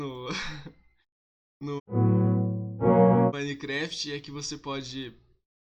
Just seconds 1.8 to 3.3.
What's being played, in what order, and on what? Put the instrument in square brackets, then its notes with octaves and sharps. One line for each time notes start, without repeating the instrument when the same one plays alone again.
[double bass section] A2 F#3 B3
B2 F#3 A#3 C#4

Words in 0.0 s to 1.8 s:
no no